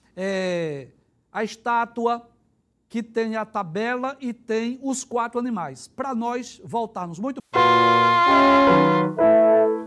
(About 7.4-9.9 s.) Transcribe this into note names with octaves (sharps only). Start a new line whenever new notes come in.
A#2 F4 F#4 B4
C#4 G4 D#5 E5
D#3 F#3 B4
A3 E4 A4 B4 E5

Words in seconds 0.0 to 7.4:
é, a estátua, que tem a tabela e tem os quatro animais, para nós voltarmos. Muito